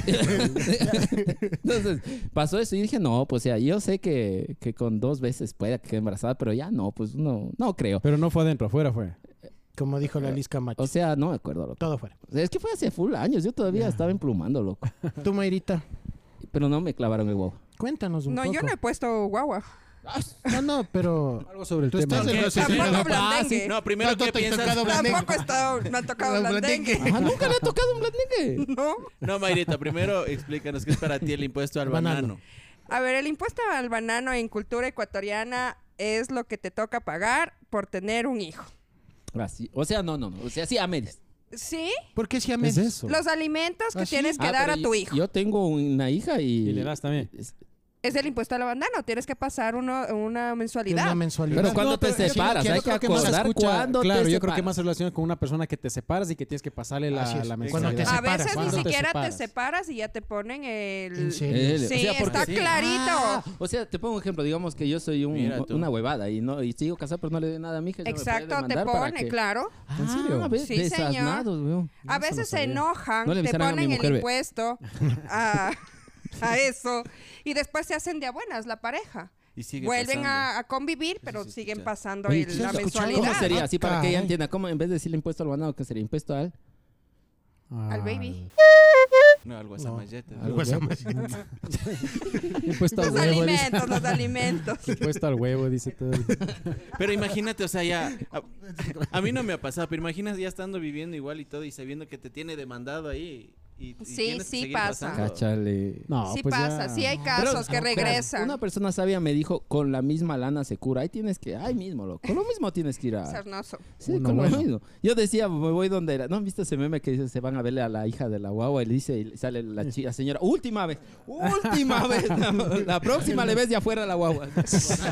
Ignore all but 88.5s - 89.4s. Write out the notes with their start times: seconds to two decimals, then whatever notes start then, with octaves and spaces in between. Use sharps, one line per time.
88.58 D#5
88.94 C5
89.12 C5
89.21 D5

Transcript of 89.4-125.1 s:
No, algo No. asamallete. Algo así. Impuesto al Los huevo, dice. alimentos, los alimentos. Impuesto al huevo, dice todo. Pero imagínate, o sea, ya. A, a mí no me ha pasado, pero imagínate ya estando viviendo igual y todo y sabiendo que te tiene demandado ahí. Y, y Sí, sí pasa. pasando. Cáchale. No, sí pues pasa, ya. sí hay Pero, casos que regresan. Una persona sabia me dijo, con la misma lana se cura. Ahí tienes que, ahí mismo, loco. Con lo mismo tienes que ir a... Sarnoso. Sí, Uno con lo mismo. Yo decía, me voy donde era. ¿No han visto ese meme que dice, se van a verle a la hija de la guagua? Y le dice, y sale la chica, señora, última vez, última vez. La próxima le ves de afuera a la guagua.